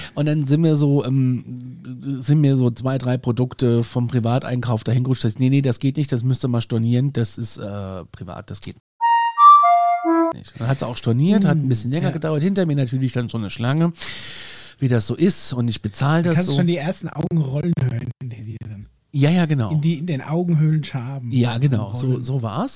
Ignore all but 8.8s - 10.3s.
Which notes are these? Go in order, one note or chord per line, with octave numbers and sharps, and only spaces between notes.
A#5
D6
F5
E4